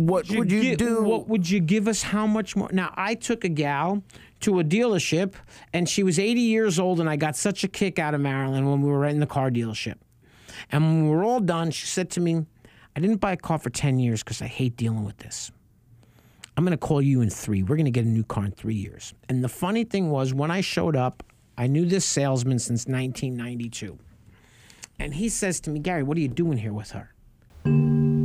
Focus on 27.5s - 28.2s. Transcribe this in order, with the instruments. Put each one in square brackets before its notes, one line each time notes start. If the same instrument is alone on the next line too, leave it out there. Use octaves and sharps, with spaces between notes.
[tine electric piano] D3 A#3 G4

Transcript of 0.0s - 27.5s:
What would you gi- do? What would you give us? How much more? Now, I took a gal to a dealership, and she was 80 years old, and I got such a kick out of Marilyn when we were in the car dealership. And when we were all done, she said to me, I didn't buy a car for 10 years because I hate dealing with this. I'm going to call you in three. We're going to get a new car in three years. And the funny thing was, when I showed up, I knew this salesman since 1992. And he says to me, Gary, what are you doing here with her?